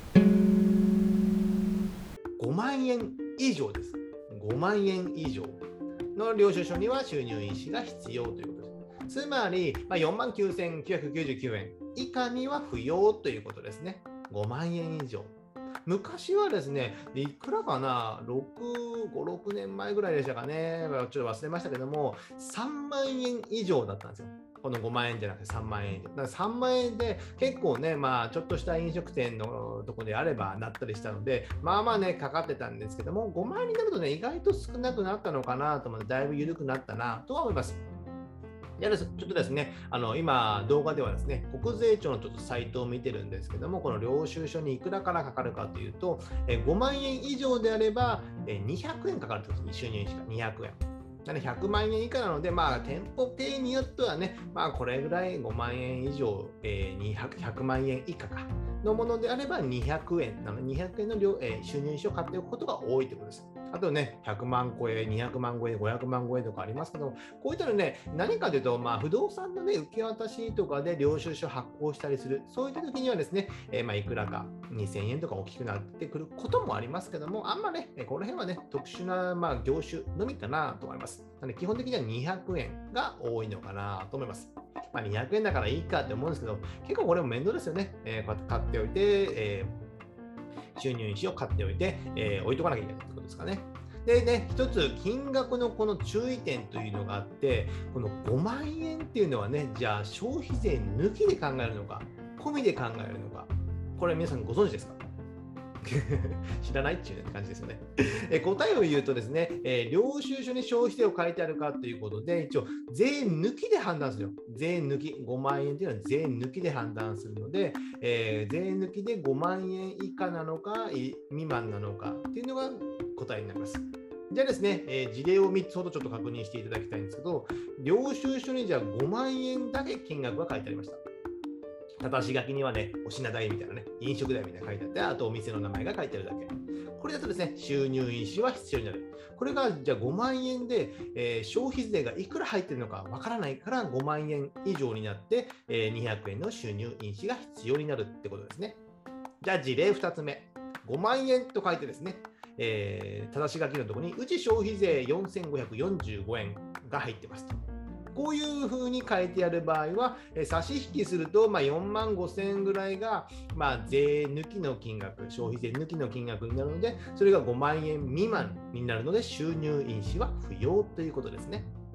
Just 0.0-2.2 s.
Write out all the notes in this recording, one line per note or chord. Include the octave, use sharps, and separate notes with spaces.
F#3 G#3